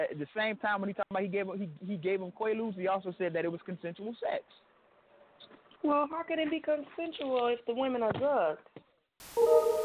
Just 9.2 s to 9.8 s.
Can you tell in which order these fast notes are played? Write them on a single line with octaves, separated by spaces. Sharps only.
A#4 A4 D#5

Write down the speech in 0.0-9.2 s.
at the same time when he talked about he gave him he, he gave him quaaludes, he also said that it was consensual sex. Well, how can it be consensual if the women are drugged?